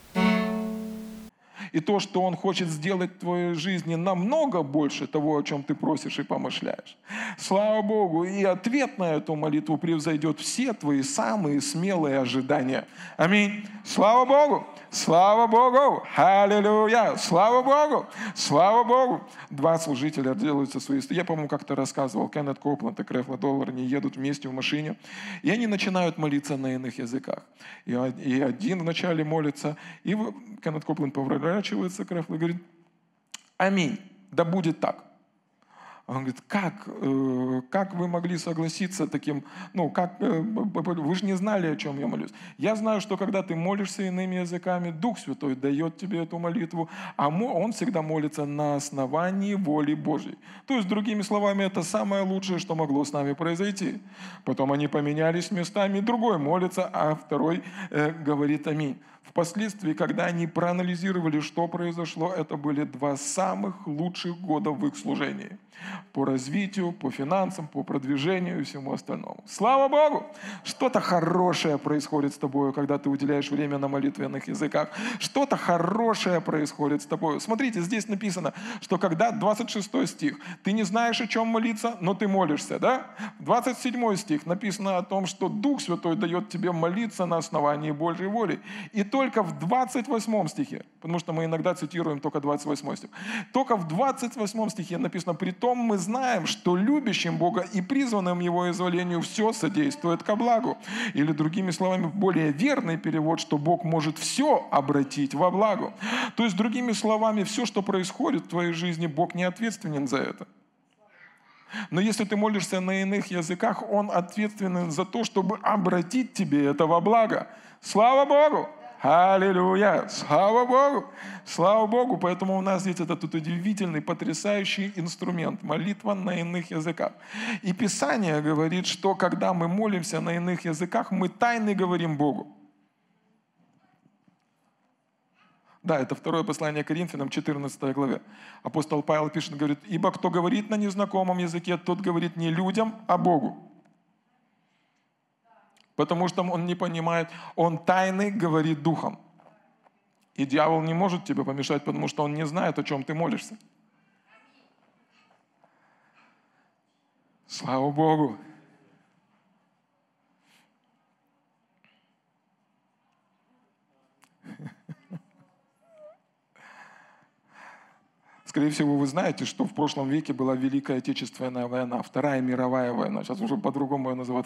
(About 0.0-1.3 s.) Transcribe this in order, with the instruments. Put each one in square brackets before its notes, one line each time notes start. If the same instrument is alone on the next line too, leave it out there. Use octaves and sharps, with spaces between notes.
[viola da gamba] F#3 A3